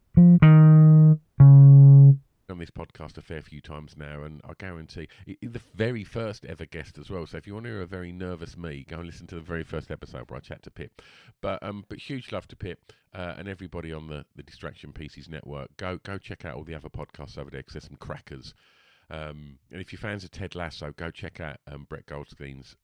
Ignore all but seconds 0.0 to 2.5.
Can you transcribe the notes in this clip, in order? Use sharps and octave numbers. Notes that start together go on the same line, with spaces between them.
F3
D#3
C#3